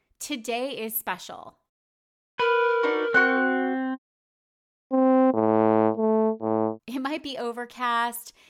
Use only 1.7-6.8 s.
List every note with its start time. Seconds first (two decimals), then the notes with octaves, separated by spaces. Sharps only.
2.39 A#4 B4 B5
2.83 D4 D#4 F#4
3.14 C4 F#4 F#5 F#6
4.92 C4
5.34 A2
5.97 A3
6.41 A2